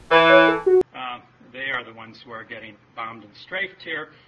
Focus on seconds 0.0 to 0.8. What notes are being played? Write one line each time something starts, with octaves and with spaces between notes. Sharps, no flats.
E3 B4
C#5
A4
F#4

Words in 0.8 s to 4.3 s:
Uh, they are the ones who are getting bombed and strafed here,